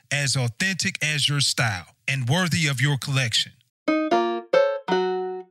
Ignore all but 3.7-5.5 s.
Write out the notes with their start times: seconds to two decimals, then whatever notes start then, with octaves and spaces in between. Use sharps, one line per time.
3.88 D#4
4.11 A#3 F4
4.53 A4 C5 C#5
4.88 F#3 F#4